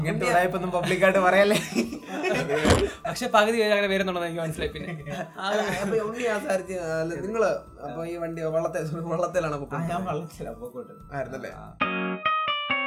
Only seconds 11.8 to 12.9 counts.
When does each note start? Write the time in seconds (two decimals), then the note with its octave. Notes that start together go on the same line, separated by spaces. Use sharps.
11.81 F#3 A#3 C#4 D#5
12.26 D#5
12.48 D5
12.70 C4 C#5